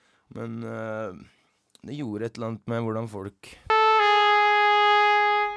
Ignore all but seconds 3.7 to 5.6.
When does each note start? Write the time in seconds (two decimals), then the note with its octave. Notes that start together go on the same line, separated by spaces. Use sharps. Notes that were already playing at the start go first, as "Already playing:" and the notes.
Already playing: A4
4.00 G#4